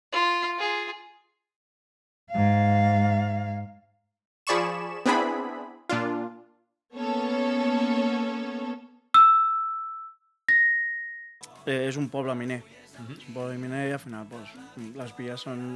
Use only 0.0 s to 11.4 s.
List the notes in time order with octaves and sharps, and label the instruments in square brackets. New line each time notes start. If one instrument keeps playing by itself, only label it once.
[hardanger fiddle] F4
F4 G#4
[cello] G#2 F5
[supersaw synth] F3 G#4 D5 B5 C#6 E7
B3 C4 D4 E4 G#4 B5
A#2 D4 F4
[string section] A#3 B3 C#4 A4 C#5
[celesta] E6
A#6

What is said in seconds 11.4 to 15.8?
eh, és un poble miner. És un poble miner i al final pues, les vies són